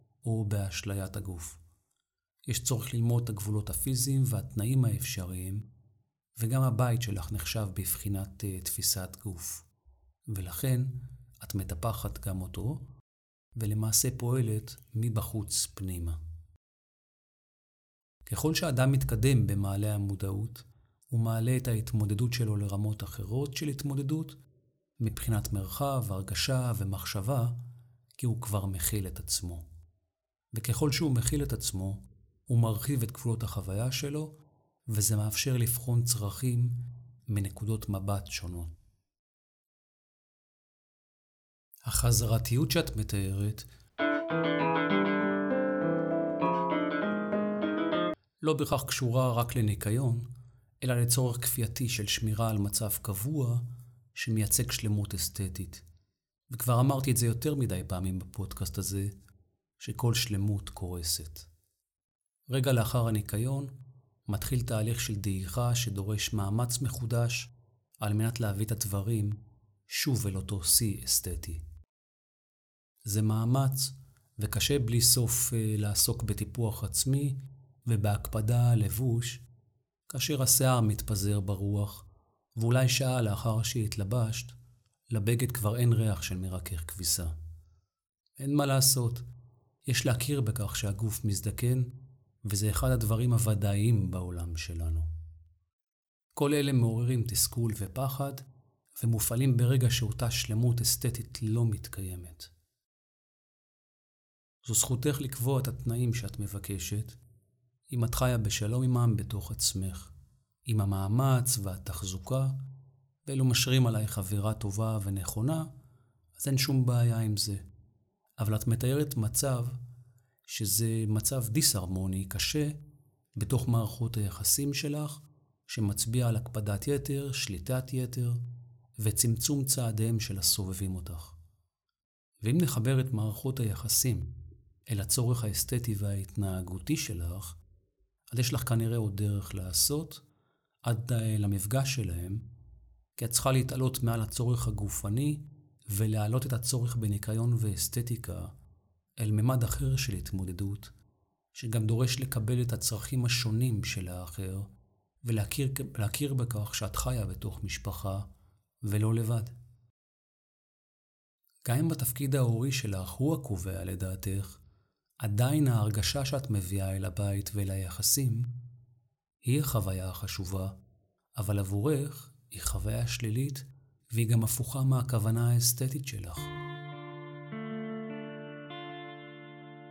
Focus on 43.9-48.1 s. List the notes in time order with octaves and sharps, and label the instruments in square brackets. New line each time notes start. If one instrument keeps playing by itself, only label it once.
[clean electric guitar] D3 [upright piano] E4
[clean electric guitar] D#3 [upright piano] E3
[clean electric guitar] D3
[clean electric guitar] C#3 [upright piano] E3
[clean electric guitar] D3
[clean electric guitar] D3 [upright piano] G3
[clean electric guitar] D3
[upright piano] G3
C4
E3
E4
[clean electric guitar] C#3 [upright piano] F3
[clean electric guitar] D3 [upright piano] D#4
[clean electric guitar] D3
[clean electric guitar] D#3 [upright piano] G#3
[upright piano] G#3
[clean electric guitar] D#3 [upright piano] D#4
[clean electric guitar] E3
[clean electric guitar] F3 [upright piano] D#4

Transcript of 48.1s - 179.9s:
לא בהכרח קשורה רק לניקיון, אלא לצורך כפייתי של שמירה על מצב קבוע שמייצג שלמות אסתטית. וכבר אמרתי את זה יותר מדי פעמים בפודקאסט הזה, שכל שלמות קורסת. רגע לאחר הניקיון, מתחיל תהליך של דעיכה שדורש מאמץ מחודש על מנת להביא את הדברים שוב אל אותו שיא אסתטי. זה מאמץ, וקשה בלי סוף אה, לעסוק בטיפוח עצמי ובהקפדה על לבוש, כאשר השיער מתפזר ברוח, ואולי שעה לאחר שהתלבשת, לבגד כבר אין ריח של מרכך כביסה. אין מה לעשות, יש להכיר בכך שהגוף מזדקן, וזה אחד הדברים הוודאיים בעולם שלנו. כל אלה מעוררים תסכול ופחד, ומופעלים ברגע שאותה שלמות אסתטית לא מתקיימת. זו זכותך לקבוע את התנאים שאת מבקשת, אם את חיה בשלום עמם בתוך עצמך, עם המאמץ והתחזוקה, ואלו משרים עלייך אווירה טובה ונכונה, אז אין שום בעיה עם זה. אבל את מתארת מצב שזה מצב דיסהרמוני קשה בתוך מערכות היחסים שלך, שמצביע על הקפדת יתר, שליטת יתר וצמצום צעדיהם של הסובבים אותך. ואם נחבר את מערכות היחסים אל הצורך האסתטי וההתנהגותי שלך, אז יש לך כנראה עוד דרך לעשות עד למפגש שלהם, כי את צריכה להתעלות מעל הצורך הגופני ולהעלות את הצורך בניקיון ואסתטיקה אל ממד אחר של התמודדות, שגם דורש לקבל את הצרכים השונים של האחר, ולהכיר בכך שאת חיה בתוך משפחה ולא לבד. גם אם התפקיד ההורי שלך הוא הקובע לדעתך, עדיין ההרגשה שאת מביאה אל הבית ואל היחסים היא החוויה החשובה, אבל עבורך היא חוויה שלילית והיא גם הפוכה מהכוונה האסתטית שלך.